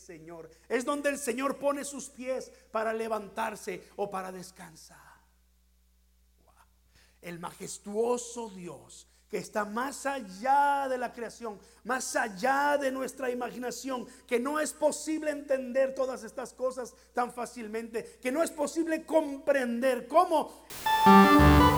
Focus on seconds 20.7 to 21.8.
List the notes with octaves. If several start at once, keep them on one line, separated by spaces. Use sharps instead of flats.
A5
G3
D4
D2
B4